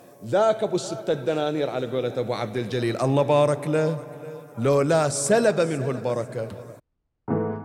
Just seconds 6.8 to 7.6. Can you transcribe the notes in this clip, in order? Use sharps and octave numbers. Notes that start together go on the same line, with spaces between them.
G#2 E3 A3